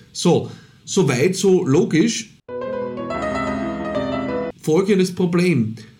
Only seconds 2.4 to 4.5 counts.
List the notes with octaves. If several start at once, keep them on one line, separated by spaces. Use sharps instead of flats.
B2 B4
G#3 C5
B4
B2
E3 C#5
C#2 E5
D#5
C3 E5
C#2 D#5
E3
C#2
D#5
C3 D5
C#2 E5
E3 B4